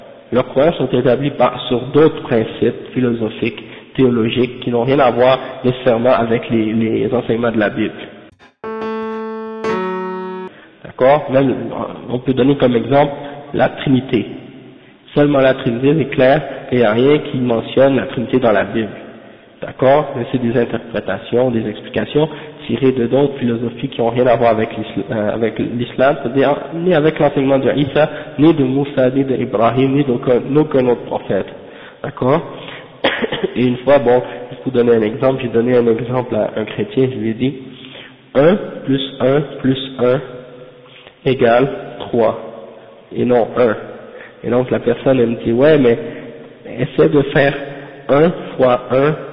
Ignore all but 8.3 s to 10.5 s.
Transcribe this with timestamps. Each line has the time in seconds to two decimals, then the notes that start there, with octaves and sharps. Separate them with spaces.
8.64 A3
8.81 A3
9.64 A3
9.69 F#3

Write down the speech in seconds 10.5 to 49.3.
D'accord? Même, on peut donner comme exemple la Trinité. Seulement la Trinité, c'est clair qu'il n'y a rien qui mentionne la Trinité dans la Bible. D'accord? Mais c'est des interprétations, des explications tirées de d'autres philosophies qui n'ont rien à voir avec l'islam, euh, c'est-à-dire ni avec l'enseignement de Isa, ni de Moussa, ni d'Ibrahim, ni d'aucun autre prophète. D'accord? Et une fois, bon, je vais vous donner un exemple, j'ai donné un exemple à un chrétien, je lui ai dit 1 plus 1 plus 1 égale 3, et non 1. Et donc la personne elle me dit, ouais, mais essaie de faire 1 fois 1